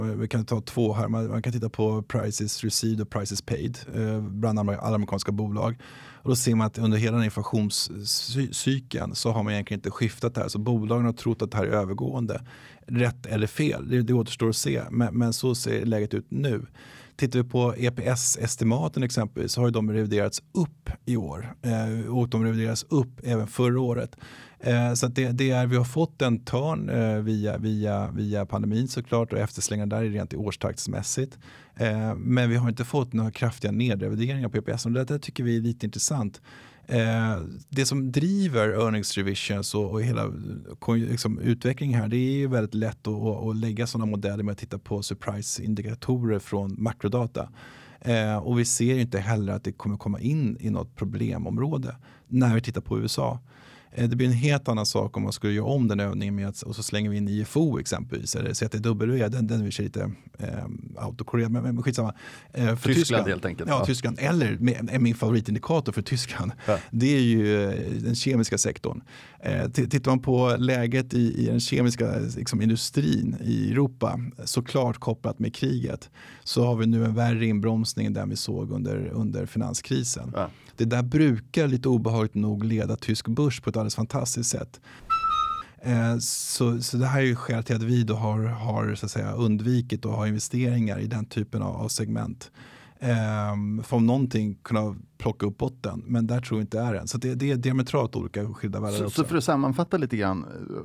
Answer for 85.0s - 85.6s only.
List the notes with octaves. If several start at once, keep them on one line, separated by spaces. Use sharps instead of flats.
E6
D#6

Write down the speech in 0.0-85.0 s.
Vi kan ta två här, man, man kan titta på prices received och prices paid eh, bland alla amerikanska bolag. Och då ser man att under hela den cykeln så har man egentligen inte skiftat det här. Så bolagen har trott att det här är övergående. Rätt eller fel, det, det återstår att se. Men, men så ser läget ut nu. Tittar vi på EPS-estimaten exempelvis så har de reviderats upp i år. Eh, och de revideras upp även förra året. Eh, så det, det, är, vi har fått en törn eh, via, via, via pandemin såklart och efterslängar där är rent i årstaktsmässigt. Eh, men vi har inte fått några kraftiga nedrevideringar på EPS och det där tycker vi är lite intressant. Eh, det som driver earnings revisions och, och hela liksom, utvecklingen här, det är ju väldigt lätt att, att, lägga sådana modeller med att titta på surprise-indikatorer från makrodata. Eh, och vi ser inte heller att det kommer komma in i något problemområde när vi tittar på USA. Eh, det blir en helt annan sak om man skulle göra om den övningen med att, och så slänger vi in IFO exempelvis, eller ZTW, den, den är lite eh, autokorrigad, men, men skitsamma. Eh, för Tyskland, Tyskland helt enkelt. Ja, ja. Tyskland, eller med, min favoritindikator för Tyskland, ja. det är ju eh, den kemiska sektorn. Eh, tittar man på läget i, i den kemiska liksom, industrin i Europa, såklart kopplat med kriget, så har vi nu en värre inbromsning än den vi såg under, under finanskrisen. Ja. Det där brukar lite obehagligt nog leda tysk börs på ett alldeles fantastiskt sätt.